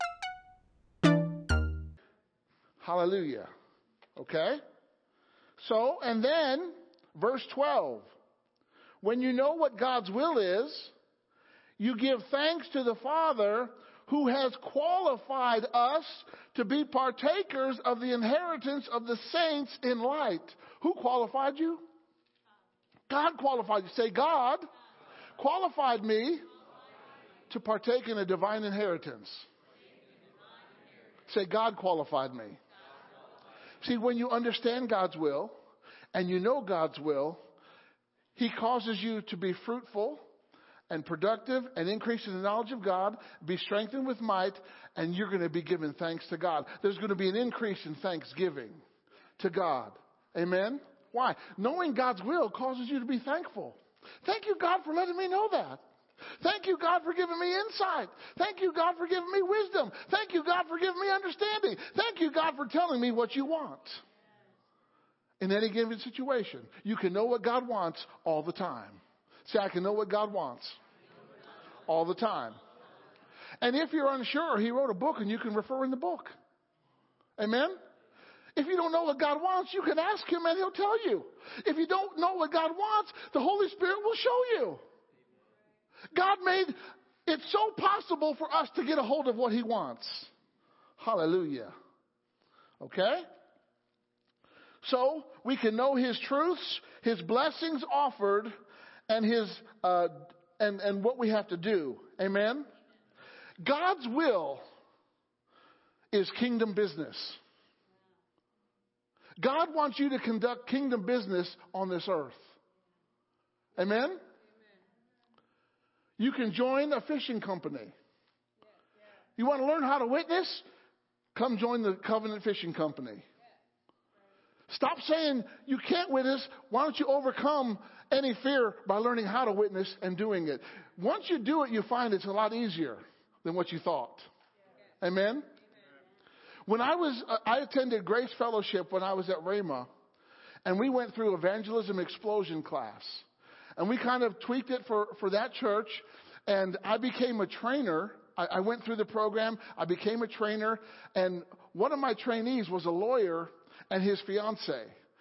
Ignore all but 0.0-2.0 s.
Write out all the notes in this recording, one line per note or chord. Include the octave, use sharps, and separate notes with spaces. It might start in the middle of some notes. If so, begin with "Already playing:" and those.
F5 E6
F#5
E3 D4 D5
D#2 F6